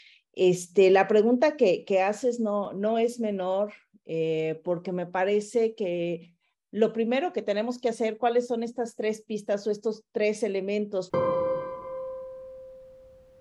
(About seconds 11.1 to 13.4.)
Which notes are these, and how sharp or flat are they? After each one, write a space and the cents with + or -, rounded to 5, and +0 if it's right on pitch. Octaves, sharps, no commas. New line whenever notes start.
C5 +0 B5 +35 D6 +0